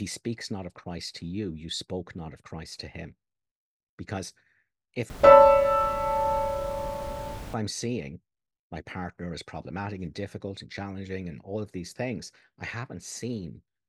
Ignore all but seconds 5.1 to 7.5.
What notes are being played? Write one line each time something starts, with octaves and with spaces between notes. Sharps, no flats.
C#5 D5 A5 B5 E6